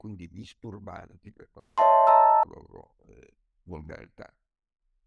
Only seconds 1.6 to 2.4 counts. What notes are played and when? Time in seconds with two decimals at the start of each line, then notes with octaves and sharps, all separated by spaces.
1.78 C#5 D#5 E5 A5 C6
2.07 D#5 A5 A#5 E6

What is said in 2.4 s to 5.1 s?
loro eh, volgarità.